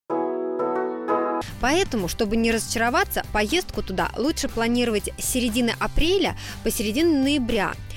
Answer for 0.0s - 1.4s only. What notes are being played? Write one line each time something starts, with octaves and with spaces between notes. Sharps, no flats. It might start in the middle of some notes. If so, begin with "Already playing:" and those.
F#3 B3 E4 G#4
F#3 B3 E4 A4
F#4
G#3 B3 E4 G#4